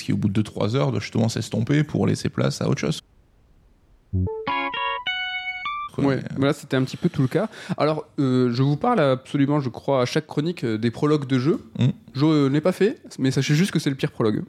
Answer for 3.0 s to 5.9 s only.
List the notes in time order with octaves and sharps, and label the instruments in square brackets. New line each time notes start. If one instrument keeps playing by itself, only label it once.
[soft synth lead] F#2
A4
[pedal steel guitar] C#4 F4 C#5 [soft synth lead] B5
[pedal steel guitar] A#4 C#5
[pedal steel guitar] F#5 [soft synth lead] C#7
[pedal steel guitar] D6